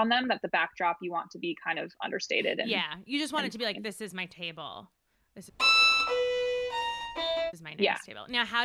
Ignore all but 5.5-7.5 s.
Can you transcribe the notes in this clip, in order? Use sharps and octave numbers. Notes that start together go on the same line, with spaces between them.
E6
B4
A#5
E4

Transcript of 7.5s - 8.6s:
is my nice yeah. table. Now, how